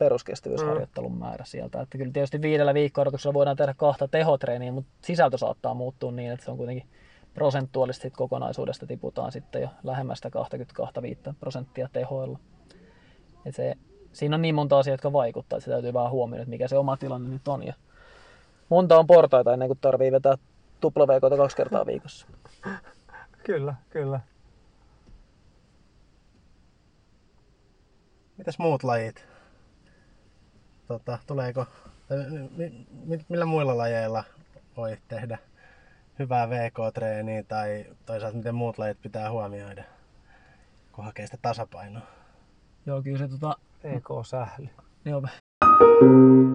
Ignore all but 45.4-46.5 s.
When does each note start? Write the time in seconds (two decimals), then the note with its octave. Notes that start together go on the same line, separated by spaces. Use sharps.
45.62 D#6
45.80 A#4
46.01 C3